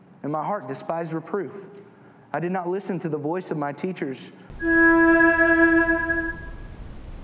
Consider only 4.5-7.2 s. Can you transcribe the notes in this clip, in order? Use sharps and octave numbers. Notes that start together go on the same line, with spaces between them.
E4 G#6